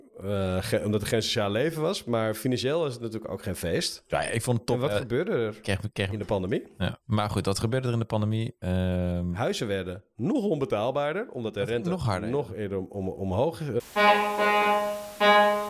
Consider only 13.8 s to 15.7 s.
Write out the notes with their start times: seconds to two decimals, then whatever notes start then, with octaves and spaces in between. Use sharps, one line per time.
13.96 G#3
14.38 G#3
15.21 G#3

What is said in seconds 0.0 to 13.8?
eh, ge- omdat er geen sociaal leven was. Maar financieel was het natuurlijk ook geen feest. Ja, ik vond het top. en wat eh, gebeurde er kreeg, kreeg, in de pandemie? ja. Maar goed, wat gebeurde er in de pandemie? Ehm, Huizen werden nog onbetaalbaarder, omdat de rente nog harder, nog eerder om, om, omhoog,